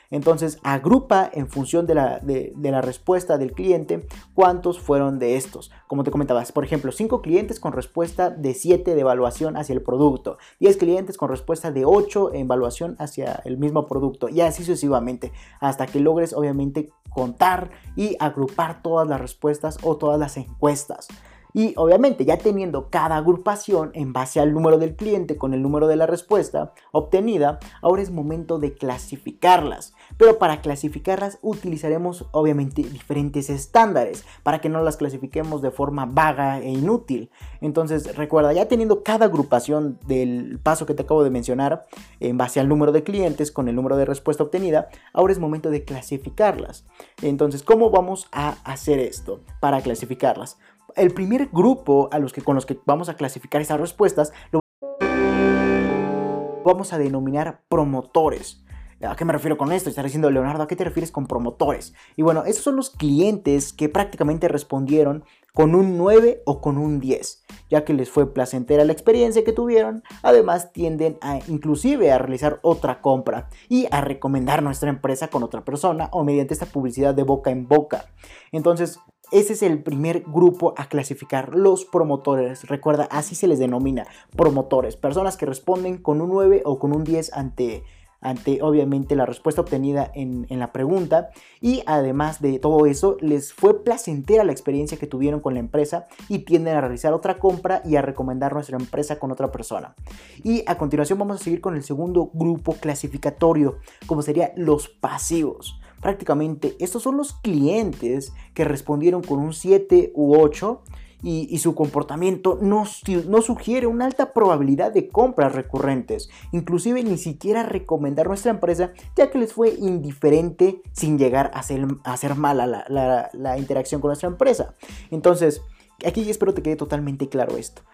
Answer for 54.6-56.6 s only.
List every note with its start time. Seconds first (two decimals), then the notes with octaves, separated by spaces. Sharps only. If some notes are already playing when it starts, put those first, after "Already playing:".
54.82 C#4
55.01 C2 G2 G3
55.89 D3 G#4